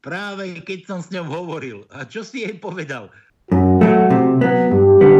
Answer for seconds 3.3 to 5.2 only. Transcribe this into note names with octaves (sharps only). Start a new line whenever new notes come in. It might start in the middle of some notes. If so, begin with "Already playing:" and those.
F#2 F#4
F#3 A3
C3
F#3 B3
G2 G4
D3 G3 B3